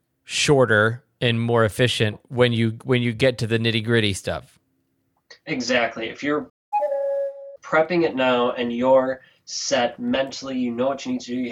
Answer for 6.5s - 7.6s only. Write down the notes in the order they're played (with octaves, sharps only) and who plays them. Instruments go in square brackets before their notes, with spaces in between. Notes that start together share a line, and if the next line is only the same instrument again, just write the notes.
[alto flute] G#5
D5
C#5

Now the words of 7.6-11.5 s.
prepping it now and you're set mentally, you know what you need to do. You